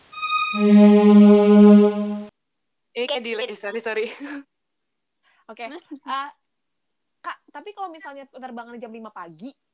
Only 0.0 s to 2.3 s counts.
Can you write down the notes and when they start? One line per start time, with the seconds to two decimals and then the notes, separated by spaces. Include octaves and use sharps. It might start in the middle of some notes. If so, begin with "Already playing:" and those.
0.11 D#6
0.52 G#3